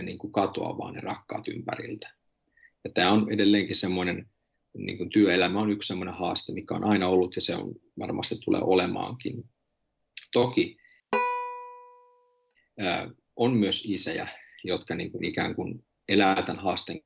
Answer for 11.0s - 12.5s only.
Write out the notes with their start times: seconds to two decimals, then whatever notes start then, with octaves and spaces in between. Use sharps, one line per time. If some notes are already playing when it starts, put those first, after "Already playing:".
11.13 B4